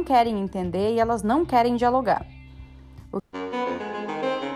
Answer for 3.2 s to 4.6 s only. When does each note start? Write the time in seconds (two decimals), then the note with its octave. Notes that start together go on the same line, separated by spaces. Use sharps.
3.34 F#2
3.52 B3
3.66 F2
3.80 G#3
3.94 G#3
4.08 D#3
4.23 C4
4.41 C#3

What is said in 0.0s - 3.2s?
querem entender e elas não querem dialogar. O